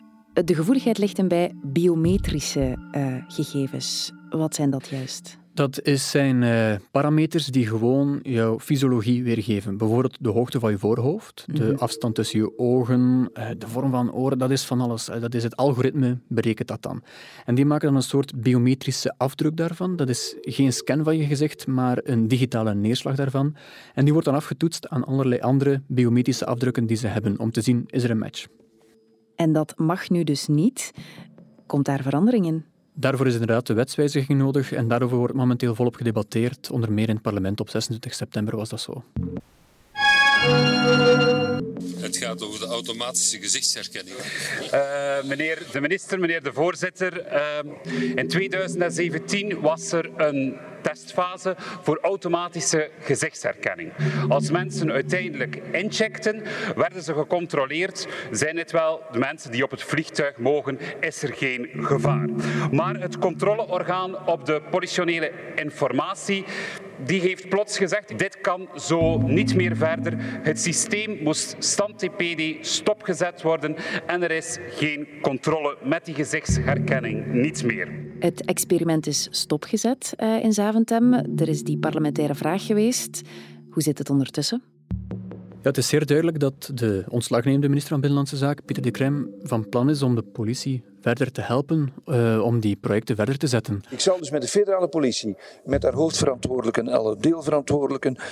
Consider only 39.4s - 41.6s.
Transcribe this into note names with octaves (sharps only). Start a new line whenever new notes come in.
G#5 C#6 G#6
G#2 D3 B3 F6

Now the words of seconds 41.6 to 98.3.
Het gaat over de automatische gezichtsherkenning. Uh, meneer de minister, meneer de voorzitter. Uh, in 2017 was er een testfase voor automatische gezichtsherkenning. Als mensen uiteindelijk incheckten, werden ze gecontroleerd. Zijn het wel de mensen die op het vliegtuig mogen? Is er geen gevaar? Maar het controleorgaan op de politionele informatie die heeft plots gezegd, dit kan zo niet meer verder. Het systeem moest stand-TPD stopgezet worden en er is geen controle met die gezichtsherkenning, niets meer. Het experiment is stopgezet uh, in Zaventem. Er is die parlementaire vraag geweest. Hoe zit het ondertussen? Ja, het is zeer duidelijk dat de ontslagnemende minister van Binnenlandse Zaken, Pieter de Krem, van plan is om de politie verder te helpen uh, om die projecten verder te zetten. Ik zal dus met de federale politie, met haar hoofdverantwoordelijken en alle deelverantwoordelijken,